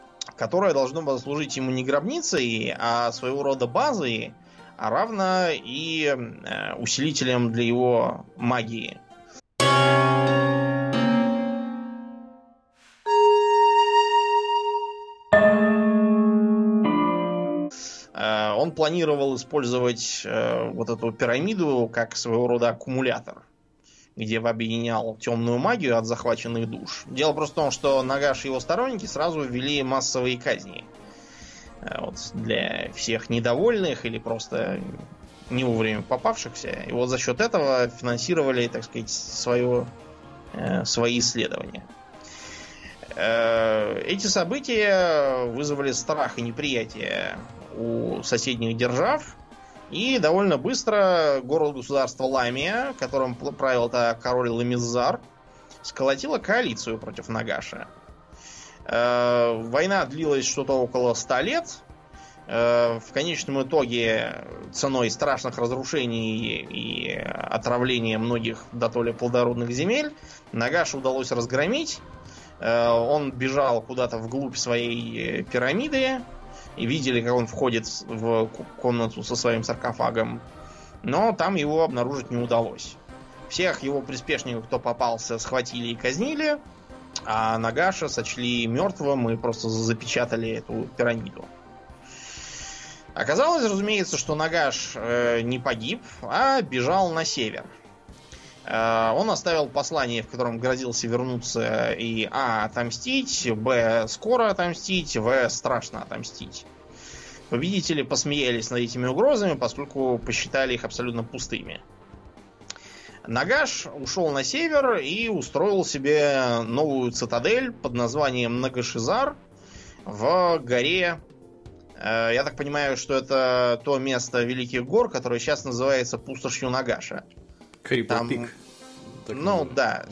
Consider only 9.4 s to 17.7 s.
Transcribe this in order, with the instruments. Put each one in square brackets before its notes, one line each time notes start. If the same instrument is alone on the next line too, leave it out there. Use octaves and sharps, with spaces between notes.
[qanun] C3 B4 [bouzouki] C#4
[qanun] A#5
A#3 C4
[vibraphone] G#4 [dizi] A#5
[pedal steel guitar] G#3 A3 [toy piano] D#5
[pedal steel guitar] F3 D4 B5